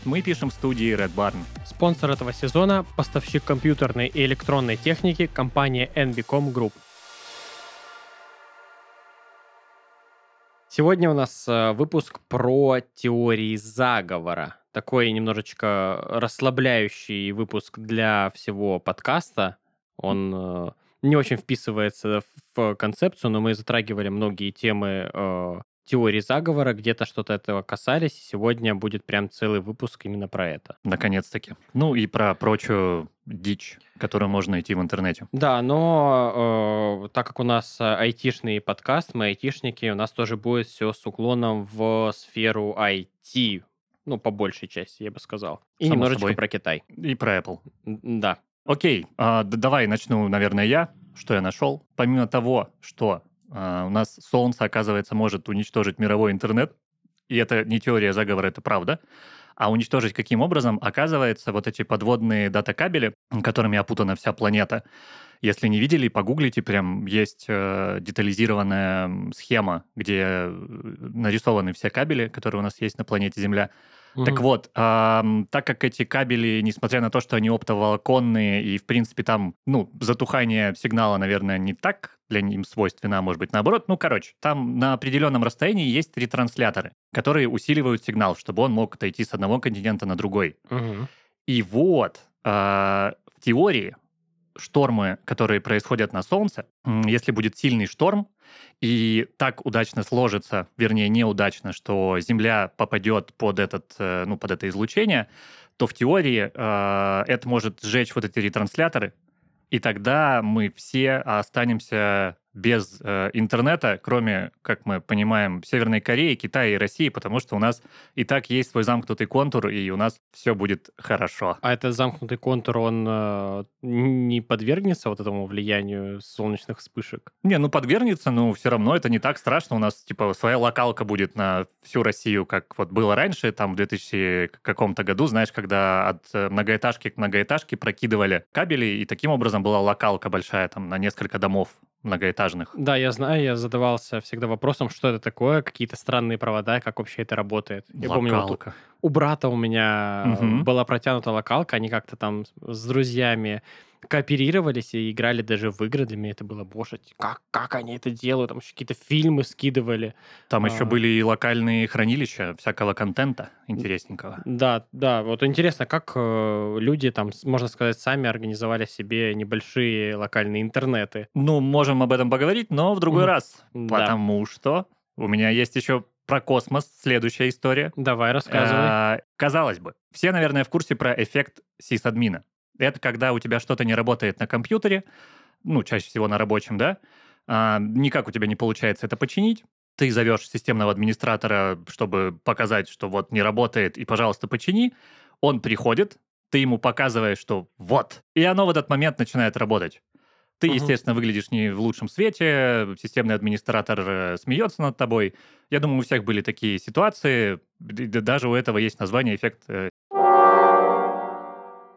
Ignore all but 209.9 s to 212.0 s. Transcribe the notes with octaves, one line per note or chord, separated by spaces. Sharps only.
G2 F#3 A#3 G4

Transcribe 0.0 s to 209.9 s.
мы пишем в студии Red Barn. Спонсор этого сезона– поставщик компьютерной и электронной техники компания NBCom Group. Сегодня у нас э, выпуск про теории заговора. Такой немножечко расслабляющий выпуск для всего подкаста. Он э, не очень вписывается в концепцию, но мы затрагивали многие темы э, теории заговора, где-то что-то этого касались, сегодня будет прям целый выпуск именно про это. Наконец-таки. Ну и про прочую дичь, которую можно найти в интернете. Да, но э, так как у нас айтишный подкаст, мы айтишники, у нас тоже будет все с уклоном в сферу IT, ну, по большей части, я бы сказал. И Само немножечко собой. про Китай. И про Apple. Да. Окей, д- давай начну, наверное, я. Что я нашел? Помимо того, что у нас Солнце, оказывается, может уничтожить мировой интернет, и это не теория заговора, это правда, а уничтожить каким образом? Оказывается, вот эти подводные дата-кабели, которыми опутана вся планета, если не видели, погуглите, прям есть э, детализированная схема, где э, нарисованы все кабели, которые у нас есть на планете Земля. Так Мгм. вот, ам, так как эти кабели, несмотря на то, что они оптоволоконные, и, в принципе, там, ну, затухание сигнала, наверное, не так для них свойственно, а может быть, наоборот. Ну, короче, там на определенном расстоянии есть ретрансляторы, которые усиливают сигнал, чтобы он мог отойти с одного континента на другой. Мгм. И вот, а, в теории, штормы, которые происходят на Солнце, если будет сильный шторм, и так удачно сложится, вернее, неудачно, что Земля попадет под, этот, э, ну, под это излучение, то в теории э, это может сжечь вот эти ретрансляторы, и тогда мы все останемся без э, интернета, кроме, как мы понимаем, Северной Кореи, Китая и России, потому что у нас и так есть свой замкнутый контур, и у нас все будет хорошо. А этот замкнутый контур, он э, не подвергнется вот этому влиянию солнечных вспышек? Не, ну подвергнется, но все равно это не так страшно. У нас, типа, своя локалка будет на всю Россию, как вот было раньше, там, в 2000 каком-то году, знаешь, когда от э, многоэтажки к многоэтажке прокидывали кабели, и таким образом была локалка большая, там, на несколько домов многоэтажных. Да, я знаю, я задавался всегда вопросом, что это такое, какие-то странные провода, как вообще это работает. Я помню, вот у- брата у меня Мгм. была протянута локалка, они как-то там с друзьями кооперировались и играли даже в игры. Для меня это было, боже, как, как они это делают? Там еще какие-то фильмы скидывали. Там А. еще были и локальные хранилища всякого контента интересненького. Да, да, вот интересно, как э, люди там, можно сказать, сами организовали себе небольшие локальные интернеты. Ну, можем об этом поговорить, но в другой Мгм. раз. Да. Потому что у меня есть еще про космос следующая история. Давай, рассказывай. А, казалось бы, все, наверное, в курсе про эффект сисадмина. Это когда у тебя что-то не работает на компьютере, ну, чаще всего на рабочем, да, а, никак у тебя не получается это починить, ты зовешь системного администратора, чтобы показать, что вот не работает, и, пожалуйста, почини. Он приходит, ты ему показываешь, что вот, и оно в этот момент начинает работать. Ты, Мгм. естественно, выглядишь не в лучшем свете, системный администратор э, смеется над тобой. Я думаю, у всех были такие ситуации, даже у этого есть название эффект э,